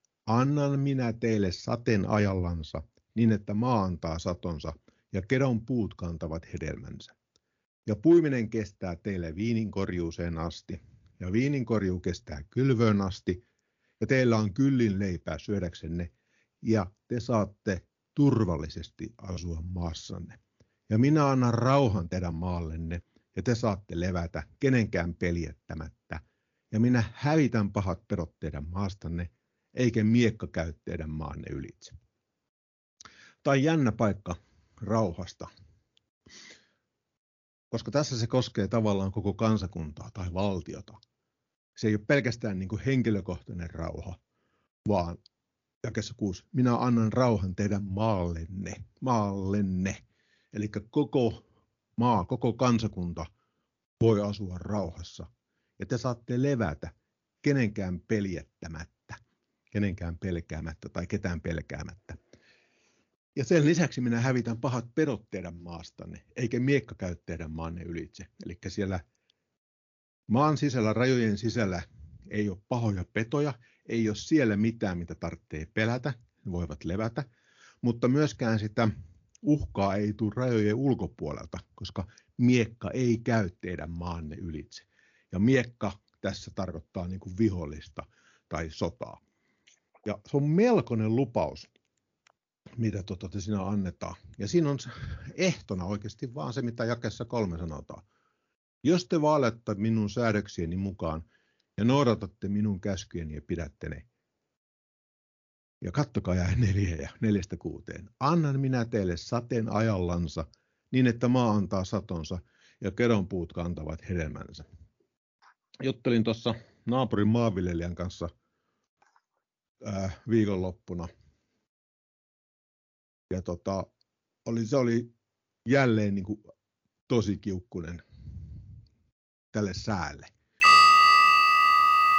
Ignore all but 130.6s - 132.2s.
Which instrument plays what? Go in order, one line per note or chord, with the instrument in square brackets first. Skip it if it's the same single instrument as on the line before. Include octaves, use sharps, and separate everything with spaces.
[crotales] D6 D#6 B6 E7